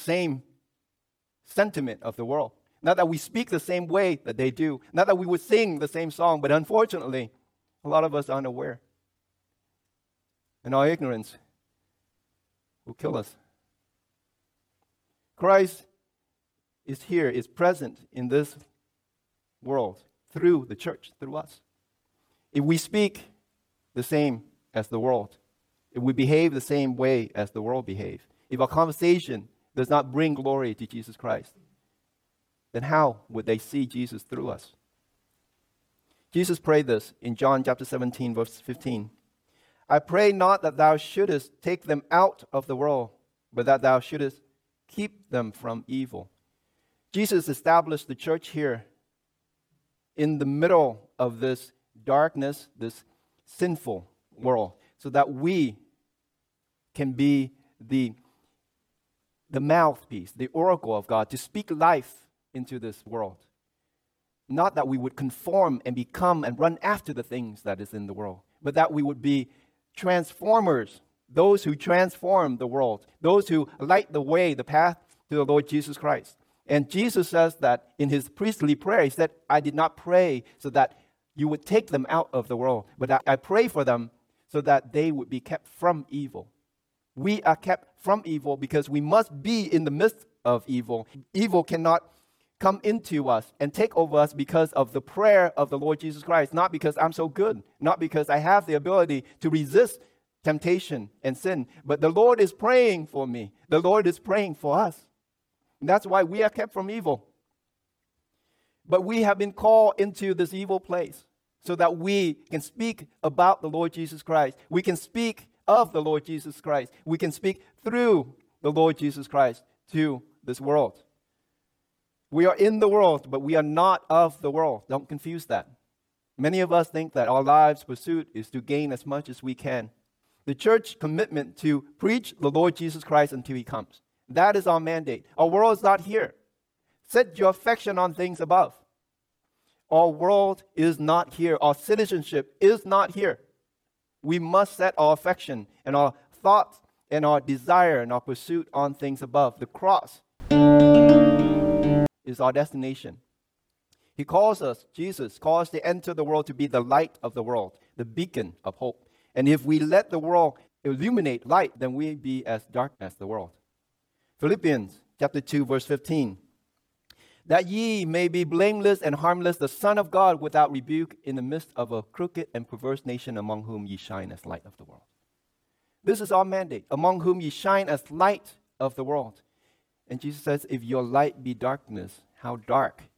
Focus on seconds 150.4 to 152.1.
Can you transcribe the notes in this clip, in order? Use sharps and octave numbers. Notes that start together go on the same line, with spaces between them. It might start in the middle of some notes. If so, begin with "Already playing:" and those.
D3 D4
D4
A#3
D#4
G3
D3